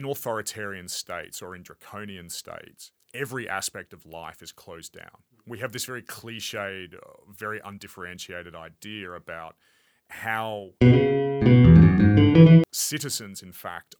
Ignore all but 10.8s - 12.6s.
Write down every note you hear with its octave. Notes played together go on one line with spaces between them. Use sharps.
B2
C#3
A2
B2
E2
G#2
F#2
G#2
D3
E3
E3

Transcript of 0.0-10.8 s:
authoritarian states or in draconian states, every aspect of life is closed down. We have this very cliched, uh, very undifferentiated idea about how